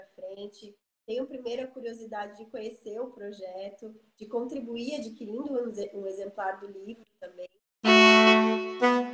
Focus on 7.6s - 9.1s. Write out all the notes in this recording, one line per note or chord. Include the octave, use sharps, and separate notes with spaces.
A3 F#4
B3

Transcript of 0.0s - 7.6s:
frente. Tenho primeiro a curiosidade de conhecer o projeto, de contribuir adquirindo um, exemplar do livro também,